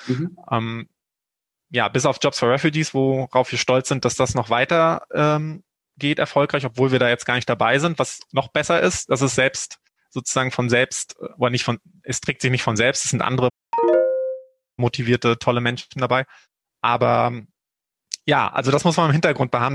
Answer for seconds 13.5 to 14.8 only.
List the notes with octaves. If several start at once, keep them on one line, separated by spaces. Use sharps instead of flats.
A#5
A#4
F4
D#5
C5